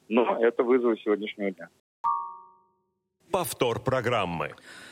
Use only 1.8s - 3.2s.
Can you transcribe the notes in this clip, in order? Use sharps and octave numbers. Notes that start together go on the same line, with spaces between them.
A#5 C#6 D6